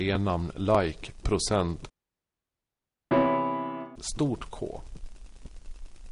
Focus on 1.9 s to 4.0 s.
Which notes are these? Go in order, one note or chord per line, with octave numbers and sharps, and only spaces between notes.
C3 E3 B3 E4 C#5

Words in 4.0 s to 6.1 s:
stort K